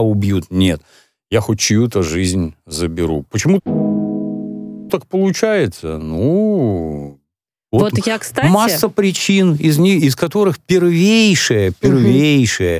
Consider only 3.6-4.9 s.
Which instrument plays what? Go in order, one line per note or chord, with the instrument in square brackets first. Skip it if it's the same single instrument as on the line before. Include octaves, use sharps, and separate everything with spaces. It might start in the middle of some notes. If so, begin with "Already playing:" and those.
[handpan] D#3 G#3 B3 E4